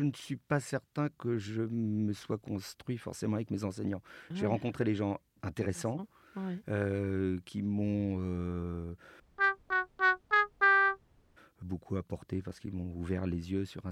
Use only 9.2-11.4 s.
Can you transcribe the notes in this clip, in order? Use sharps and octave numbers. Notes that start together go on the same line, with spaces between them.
G4
F#4
F#4
G#4
G4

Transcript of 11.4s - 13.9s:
beaucoup apporté parce qu'ils m'ont ouvert les yeux sur un